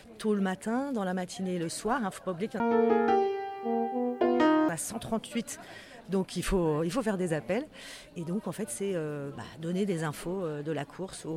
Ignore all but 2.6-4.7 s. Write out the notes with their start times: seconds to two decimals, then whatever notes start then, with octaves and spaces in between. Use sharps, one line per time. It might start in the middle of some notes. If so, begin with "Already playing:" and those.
Already playing: A#3 A#4
2.71 A4
2.90 G#4
3.08 G4
3.65 A#3
3.93 B3
4.21 B3 F4
4.40 D#4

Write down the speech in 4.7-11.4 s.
y en a 138 donc il faut, faire des appels. Et donc en fait c'est euh, bah, donner des infos euh, de la course au